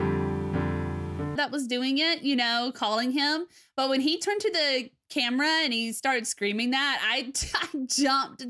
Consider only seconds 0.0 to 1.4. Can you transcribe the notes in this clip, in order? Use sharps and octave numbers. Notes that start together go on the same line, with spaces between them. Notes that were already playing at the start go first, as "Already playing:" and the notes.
Already playing: F2 D3 G3 G4
F2 D3 G3
D3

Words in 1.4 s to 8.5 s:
that was doing it, you know, calling him. But when he turned to the camera and he started screaming that, I, I jumped